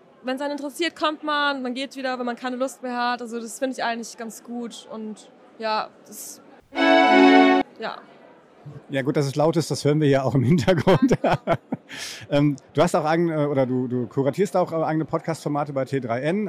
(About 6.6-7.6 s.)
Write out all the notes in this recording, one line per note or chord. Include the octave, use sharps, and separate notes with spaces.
C#4 E4 A4 F#5
A3 C#4 F#4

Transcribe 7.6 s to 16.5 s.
ja, ja gut, dass es laut ist, das hören wir ja auch im Hintergrund. ähm, du hast auch eigene, oder du, du kuratierst auch eigene Podcast-Formate bei T3N.